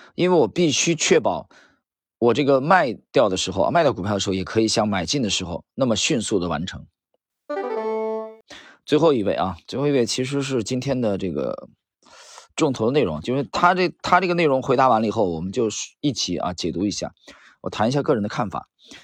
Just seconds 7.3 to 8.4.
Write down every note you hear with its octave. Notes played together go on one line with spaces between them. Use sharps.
D4
G4
B3
A4
A3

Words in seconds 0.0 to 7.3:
因为我必须确保我这个卖掉的时候，卖掉股票的时候，也可以像买进的时候那么迅速的完成。